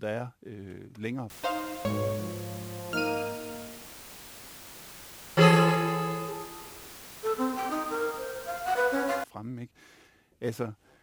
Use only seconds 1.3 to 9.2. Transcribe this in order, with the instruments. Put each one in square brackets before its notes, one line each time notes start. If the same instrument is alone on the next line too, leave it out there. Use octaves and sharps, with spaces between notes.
[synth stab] D#4 C5 F5
[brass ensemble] B1 [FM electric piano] G#2 [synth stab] C#5
[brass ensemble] F3
[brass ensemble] A#3 D#4 [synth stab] F6 D#7
[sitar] E3 G#4 A4
[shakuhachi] A4
C4
G5
D#4
A#4
C5
F5
F#5
B4
C#4
F5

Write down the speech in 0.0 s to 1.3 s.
der er øh, længere